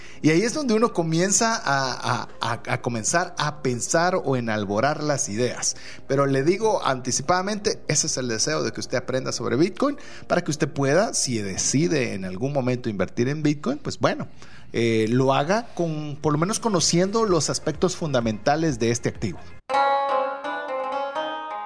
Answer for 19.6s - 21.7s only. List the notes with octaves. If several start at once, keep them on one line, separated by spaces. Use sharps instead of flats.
C4
E3 C#4
G#3 C4
E3 D4
C4
G#3 C4
C#4
D#3 D#4
G#3